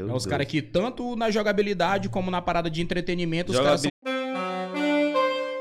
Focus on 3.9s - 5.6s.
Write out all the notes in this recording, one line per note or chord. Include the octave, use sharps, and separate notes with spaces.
C4
F#3
D4
C5